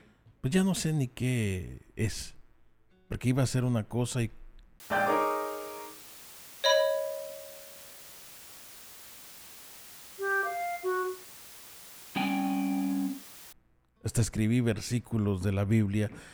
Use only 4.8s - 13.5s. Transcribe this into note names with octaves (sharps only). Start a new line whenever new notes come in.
A#1 G#3 D5 G5 G6
D#4 G#4 A#4 C#5 D6
C#5 D#5 B5
G4
F5
F#4
G3 C4 C#4 G5 G#5